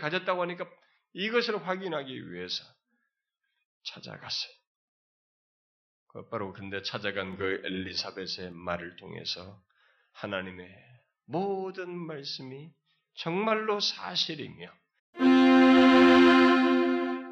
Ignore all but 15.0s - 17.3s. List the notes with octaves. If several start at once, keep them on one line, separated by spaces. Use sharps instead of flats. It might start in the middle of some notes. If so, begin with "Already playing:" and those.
C4 F4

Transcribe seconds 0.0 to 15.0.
가졌다고 하니까 이것을 확인하기 위해서 찾아갔어요. 바로 근데 찾아간 그 엘리사벳의 말을 통해서 하나님의 모든 말씀이 정말로 사실이며